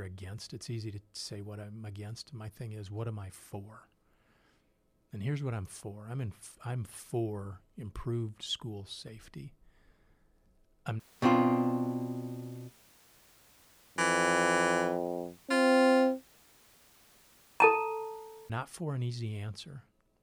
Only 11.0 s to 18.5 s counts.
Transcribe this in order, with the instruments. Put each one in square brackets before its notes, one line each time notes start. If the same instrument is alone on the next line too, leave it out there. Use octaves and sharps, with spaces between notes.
[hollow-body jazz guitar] B2 C4 D4 F4
[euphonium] F2 [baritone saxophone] E3
[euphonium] C4 [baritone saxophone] F4
[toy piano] A4 A5 A#5